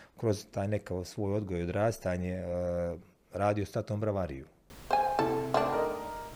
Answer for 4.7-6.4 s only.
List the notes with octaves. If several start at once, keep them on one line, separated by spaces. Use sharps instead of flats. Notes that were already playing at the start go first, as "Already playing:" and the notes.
C5 G#5
C3 E4 A4
D#3 A3 D4
A#4 D5 D#5